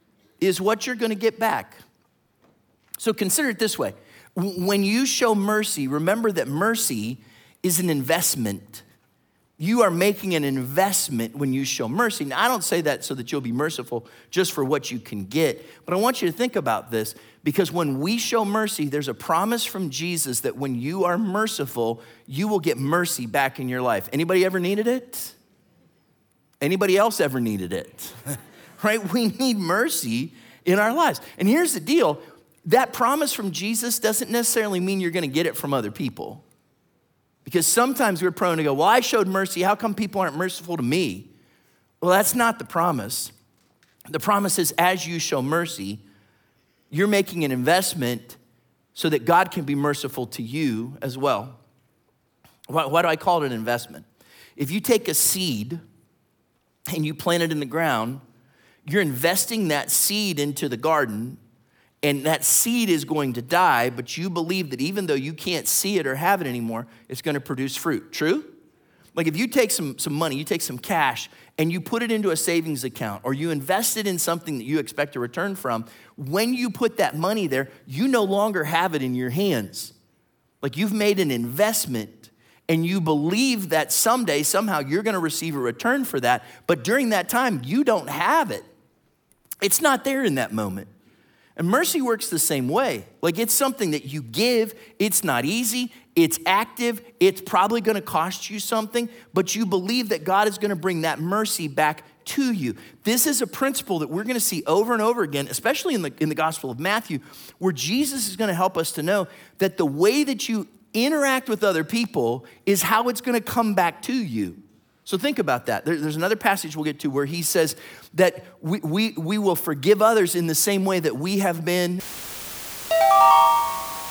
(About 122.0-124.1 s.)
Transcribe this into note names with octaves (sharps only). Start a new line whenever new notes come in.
E5
G5
D6
A#5
C#6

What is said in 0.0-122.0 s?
is what you're going to get back. So consider it this way when you show mercy, remember that mercy is an investment. You are making an investment when you show mercy. Now, I don't say that so that you'll be merciful just for what you can get, but I want you to think about this because when we show mercy, there's a promise from Jesus that when you are merciful, you will get mercy back in your life. Anybody ever needed it? Anybody else ever needed it? right? We need mercy in our lives. And here's the deal that promise from Jesus doesn't necessarily mean you're going to get it from other people. Because sometimes we're prone to go, Well, I showed mercy. How come people aren't merciful to me? Well, that's not the promise. The promise is as you show mercy, you're making an investment so that God can be merciful to you as well. Why, why, do I call it an investment? If you take a seed and you plant it in the ground, you're investing that seed into the garden, and that seed is going to die, but you believe that even though you can't see it or have it anymore, it's going to produce fruit. True? Like if you take some, some money, you take some cash, and you put it into a savings account or you invest it in something that you expect a return from, when you put that money there, you no longer have it in your hands. Like you've made an investment and you believe that someday, somehow, you're gonna receive a return for that, but during that time, you don't have it. It's not there in that moment. And mercy works the same way. Like it's something that you give, it's not easy, it's active, it's probably gonna cost you something, but you believe that God is gonna bring that mercy back to you. This is a principle that we're to see over and over again, especially in the, in the Gospel of Matthew, where Jesus is to help us to know that the way that you interact with other people is how it's to come back to you. So think about that. There, there's another passage we'll get to where he says that we, we, we will forgive others in the same way that we have been,